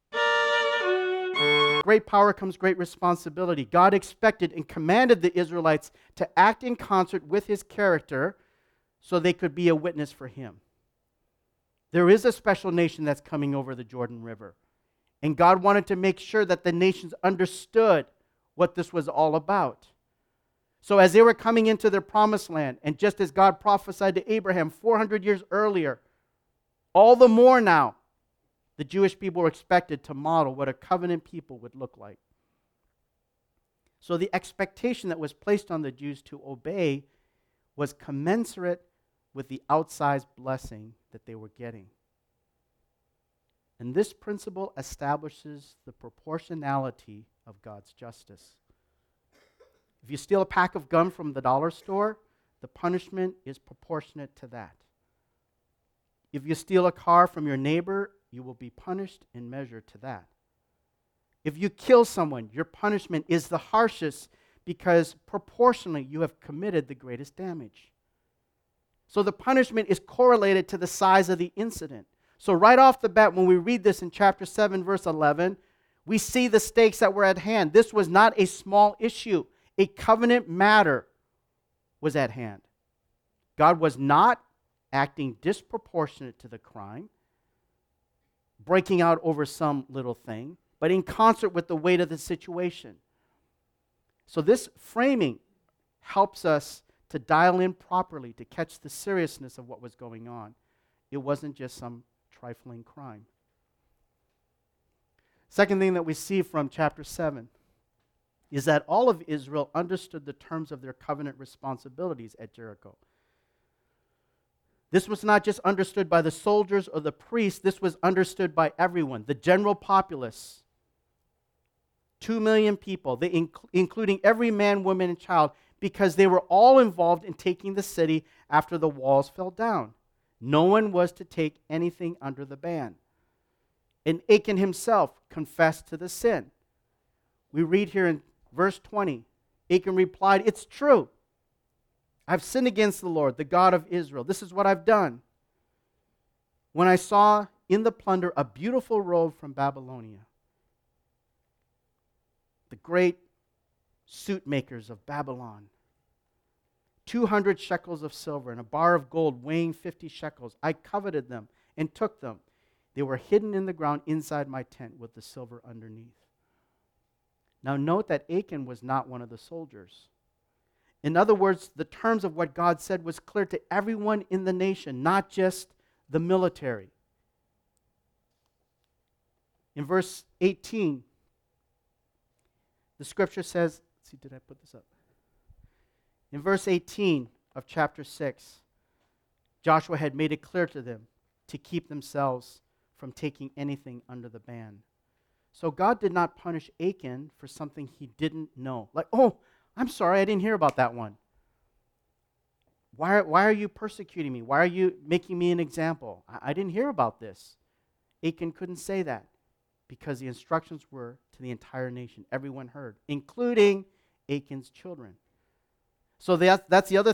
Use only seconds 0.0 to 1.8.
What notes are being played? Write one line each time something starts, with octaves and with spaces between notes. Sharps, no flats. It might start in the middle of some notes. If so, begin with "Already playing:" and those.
A#4 D5
F#4
D3 C#6